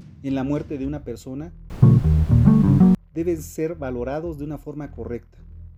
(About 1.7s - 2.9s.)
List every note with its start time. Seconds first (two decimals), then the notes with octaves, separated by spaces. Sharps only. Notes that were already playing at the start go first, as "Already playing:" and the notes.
1.82 A#2 C#3 F3 A3
2.04 D#2
2.29 D#2 A#2
2.45 D3 G3 A3
2.64 G2 C#3
2.80 F#3 A#3